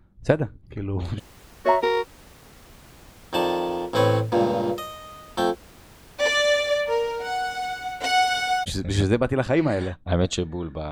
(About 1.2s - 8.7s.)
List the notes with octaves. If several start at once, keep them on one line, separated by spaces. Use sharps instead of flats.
F#4 C#5 E5 A#5
F#4 A#4
F2 D#3 D5 A5
A1 A2 C4 B4 C#5
C#2 G2 A#2
D#5
F2 A3 G5
D5
A#4
F#5
F#5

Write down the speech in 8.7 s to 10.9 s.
בשביל זה באתי לחיים האלה. האמת שבול,